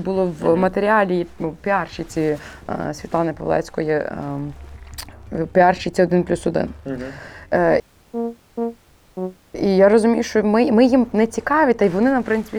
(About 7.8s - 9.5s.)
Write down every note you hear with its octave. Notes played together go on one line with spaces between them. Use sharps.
A#3
A#3
F#3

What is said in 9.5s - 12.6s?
і я розумію, що ми, ми їм не цікаві, та й вони нам, в принципі,